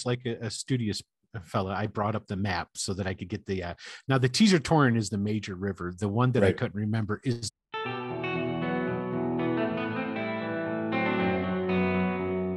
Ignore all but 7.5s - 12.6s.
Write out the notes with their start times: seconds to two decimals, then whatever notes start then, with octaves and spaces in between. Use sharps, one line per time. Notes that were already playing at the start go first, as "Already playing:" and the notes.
7.74 A4
7.85 B2 G4
8.10 E2
8.24 F#4
8.36 E2
8.62 F#3 B3
8.87 B2
9.13 E2
9.39 E3 B3
9.57 A3
9.64 A2
9.77 B3
9.90 A2
9.96 C4
10.16 G3 E4
10.41 E3
10.66 A2
10.92 F#3 C4
11.06 D4
11.18 F#2 C4
11.44 F#3
11.69 F#2 B3
11.95 F#3
12.20 F#2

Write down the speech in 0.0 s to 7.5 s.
like a, a studious fella. I brought up the map so that I could get the. Uh, now, the Teesar Torrent is the major river. The one that right. I couldn't remember is